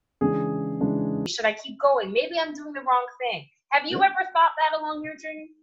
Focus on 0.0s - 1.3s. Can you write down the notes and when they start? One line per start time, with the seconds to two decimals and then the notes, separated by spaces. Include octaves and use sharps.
0.21 C#3 E3 G#3 D4 G#4
0.81 C#3 E3 G#3 D4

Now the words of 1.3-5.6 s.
Should I keep going? Maybe I'm doing the wrong thing. Have you ever thought that along your journey?